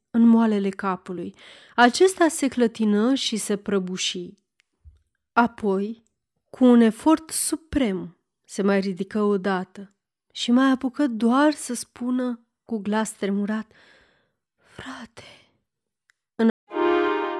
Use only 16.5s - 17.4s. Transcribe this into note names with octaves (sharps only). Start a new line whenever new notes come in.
D#4 F4 G4 G#4